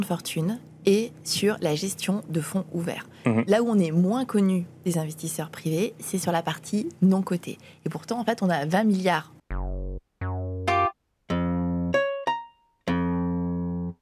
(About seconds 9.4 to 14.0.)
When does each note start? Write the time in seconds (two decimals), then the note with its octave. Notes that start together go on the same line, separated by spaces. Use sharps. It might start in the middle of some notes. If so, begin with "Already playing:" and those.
9.51 F#1
10.21 F#2
10.67 F4 G4 D6
11.30 F2
11.94 C#5
12.27 A#5
12.88 F2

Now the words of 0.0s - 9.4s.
de fortune et sur la gestion de fonds ouverts. Mhm. Là où on est moins connu des investisseurs privés, c'est sur la partie non cotée. Et pourtant, en fait, on a 20 milliards,